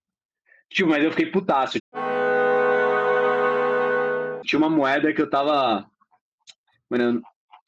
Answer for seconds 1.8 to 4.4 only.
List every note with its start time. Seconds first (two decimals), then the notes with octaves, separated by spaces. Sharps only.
1.94 D#3 G#3 A3 B3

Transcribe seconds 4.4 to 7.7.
Tinha uma moeda que eu tava. Mano,